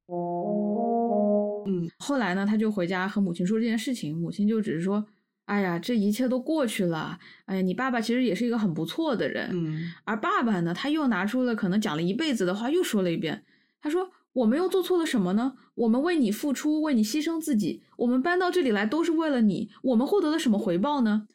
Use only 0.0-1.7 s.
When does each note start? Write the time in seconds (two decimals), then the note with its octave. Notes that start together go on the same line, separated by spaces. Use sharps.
0.10 F3
0.42 G#3
0.75 A#3
1.08 G#3